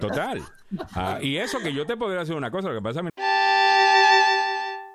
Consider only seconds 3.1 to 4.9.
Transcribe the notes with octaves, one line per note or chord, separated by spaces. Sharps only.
G4 A5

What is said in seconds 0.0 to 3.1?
Total. Ah, y eso que yo te podría hacer una cosa, lo que pasa a mí